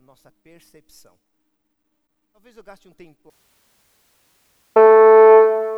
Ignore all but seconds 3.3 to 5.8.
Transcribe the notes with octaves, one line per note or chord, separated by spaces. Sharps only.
A3